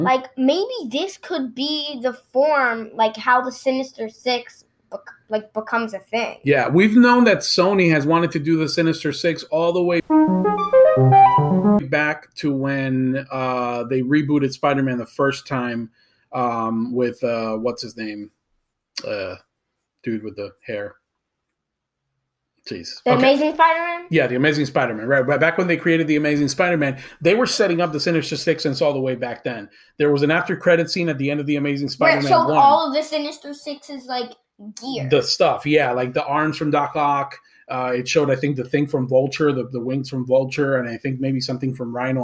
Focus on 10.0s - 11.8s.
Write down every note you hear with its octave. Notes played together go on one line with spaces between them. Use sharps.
D#4
F#3
G#4
D6
C5
D#5
C3
G5
B5
D3
F#3
G#3